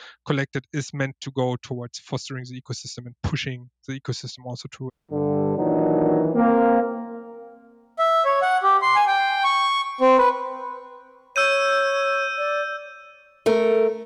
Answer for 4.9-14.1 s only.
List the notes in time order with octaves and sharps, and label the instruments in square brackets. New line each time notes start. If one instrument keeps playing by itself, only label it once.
[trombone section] G2 D3
A#2 D#3 E3 F#3 D4 D#4
A#3 C4
[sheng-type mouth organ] E5
C#5
F#5
G4
C6
G#5
G5
C#6
C4
B4
[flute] C#5 [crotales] E6 G6 D#7
[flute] D5
[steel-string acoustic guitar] A3 A#4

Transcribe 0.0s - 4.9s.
collected is meant to go towards fostering the ecosystem and pushing the ecosystem also to